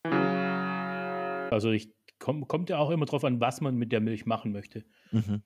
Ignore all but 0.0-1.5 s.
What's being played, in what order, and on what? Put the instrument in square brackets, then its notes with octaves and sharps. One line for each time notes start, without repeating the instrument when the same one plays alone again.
[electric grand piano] E3
C#3 F#3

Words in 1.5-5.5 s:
Also ich komm, kommt ja auch immer drauf an, was man mit der Milch machen möchte. Mhm.